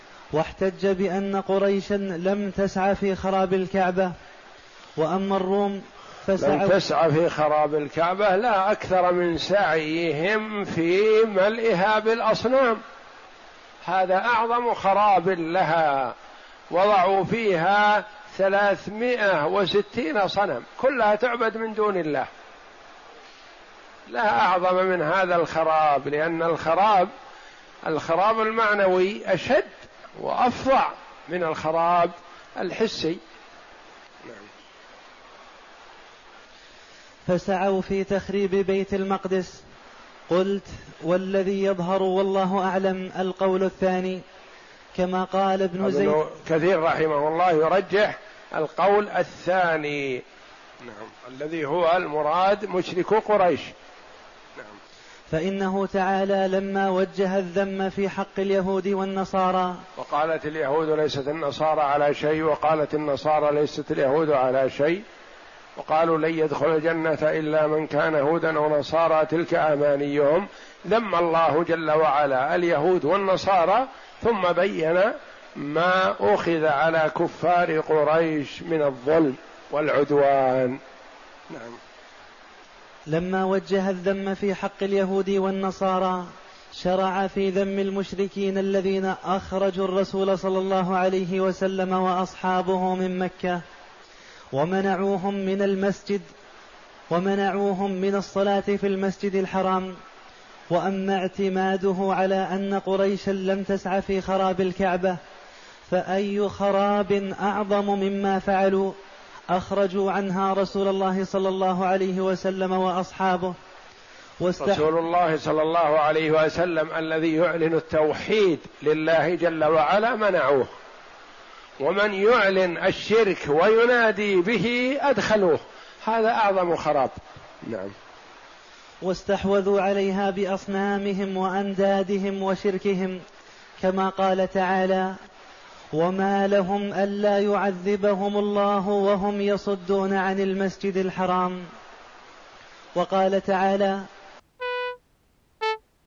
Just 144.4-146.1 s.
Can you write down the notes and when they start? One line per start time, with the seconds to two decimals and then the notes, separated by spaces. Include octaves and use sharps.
144.61 B4
145.62 A4